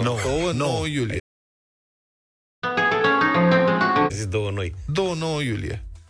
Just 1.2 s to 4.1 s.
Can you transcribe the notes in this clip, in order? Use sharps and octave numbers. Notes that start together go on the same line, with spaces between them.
B3
G#4
A4
C#4
D#4
F3
C4
G#3
F#4
D3